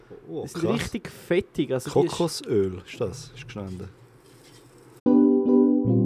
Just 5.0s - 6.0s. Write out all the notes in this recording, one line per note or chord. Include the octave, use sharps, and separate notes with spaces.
B3 D4 G4 B4
B3 D4 G4 B4
A#2 G3 C4 F4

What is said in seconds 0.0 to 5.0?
oh, Es ist krass. richtig fettig. Also Kokosöl ist das, ist gestanden.